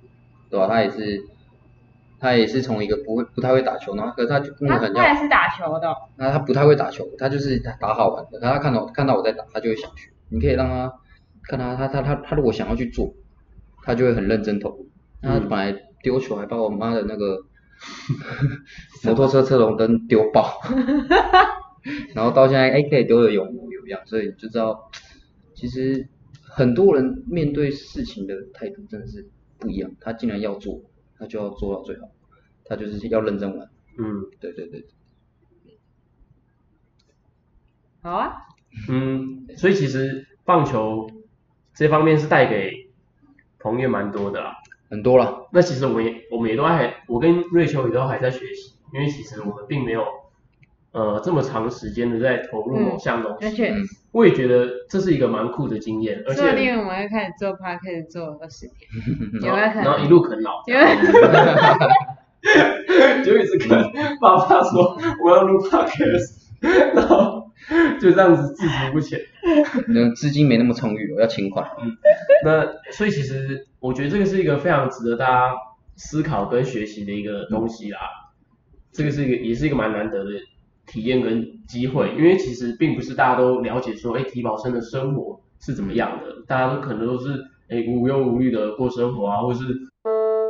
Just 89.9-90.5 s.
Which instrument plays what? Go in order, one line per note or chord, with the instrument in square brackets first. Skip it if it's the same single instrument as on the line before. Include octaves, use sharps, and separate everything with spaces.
[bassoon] A3